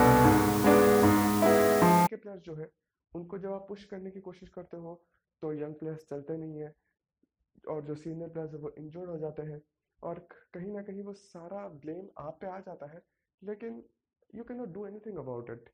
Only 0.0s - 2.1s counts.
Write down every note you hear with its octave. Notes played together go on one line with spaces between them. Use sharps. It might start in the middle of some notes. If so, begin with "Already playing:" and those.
Already playing: C2 B2 B3 D4 A4
G#2
G#3 B3 D4
G#2
G#3 B3 E4
F3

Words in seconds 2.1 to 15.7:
के प्लेयर्स जो है, उनको जब आप पुश करने की कोशिश करते हो तो यंग प्लेयर्स चलते नहीं है। और जो सीनियर प्लेयर्स है, वो इंजर्ड हो जाते हैं। और कहीं ना कहीं वो सारा ब्लेम आप पे आ जाता है, लेकिन you can not do anything about it